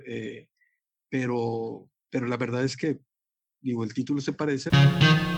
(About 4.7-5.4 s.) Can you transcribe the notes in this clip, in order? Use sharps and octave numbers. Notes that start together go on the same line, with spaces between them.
C#3 F3
D#3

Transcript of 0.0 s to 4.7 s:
eh, pero, pero la verdad es que, digo, el título se parece,